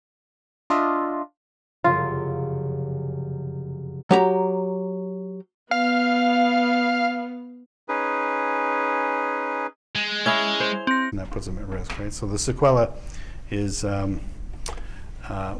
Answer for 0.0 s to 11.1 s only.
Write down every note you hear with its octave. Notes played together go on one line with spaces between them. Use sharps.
D4 F4 D#5 E5
F1 F#2 C#3 F4
F#3 G4 A#5
B3 F5
C#4 D#4 G#4 B4
G#3
C#4 E4 G#4 G#6 F7 G7
C5
C4 A#6